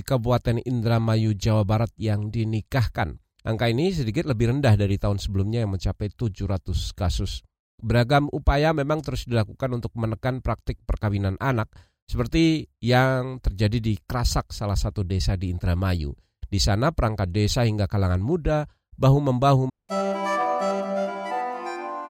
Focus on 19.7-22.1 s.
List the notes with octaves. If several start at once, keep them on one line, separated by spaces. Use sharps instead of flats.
G3 E5
E4
D5
B3
G3 E5
G3
F5
E4
B5
B3 A5
F4
G5
D4